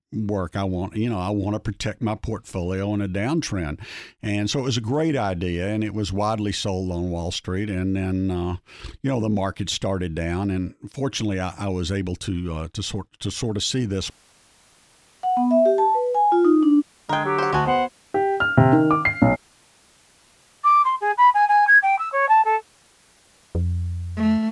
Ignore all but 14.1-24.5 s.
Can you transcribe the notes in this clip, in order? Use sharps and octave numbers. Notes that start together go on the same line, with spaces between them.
F#5
B3
E5
G4
A5
B4
G#5
F4
D#4
D4
D3 G#3 A#4 G5 G#6
F#3 G4
C5 F#5
D2 G#3 F#4 G#5 A5
B3 C5 F#5
G4
F6
C3
D#3
D6
C7
B1
D6
C6
G#4
B5
G#5
G#5
G#6
G5
E6
C#5
A5
A4
F2
A3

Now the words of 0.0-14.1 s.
work. I want, you know, I want to protect my portfolio in a downtrend. And so it was a great idea and it was widely sold on Wall Street. And then, uh, you know, the market started down. And fortunately, I, I was able to, uh, to, sort, to sort of see this